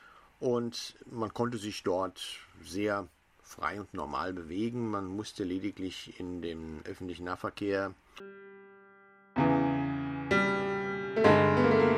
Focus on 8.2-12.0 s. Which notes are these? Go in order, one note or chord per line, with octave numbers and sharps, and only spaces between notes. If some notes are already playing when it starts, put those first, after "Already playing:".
Already playing: G3
E2 C#3 E3
G3
A3
G2 D3 G#3
B3
A#3
A3
A#3